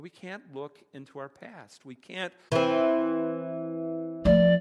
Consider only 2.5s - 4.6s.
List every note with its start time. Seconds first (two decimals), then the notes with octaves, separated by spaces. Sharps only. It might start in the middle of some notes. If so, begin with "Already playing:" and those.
2.52 E3 C4
4.25 F3 A3 D5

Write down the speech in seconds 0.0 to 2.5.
we can't look into our past. We can't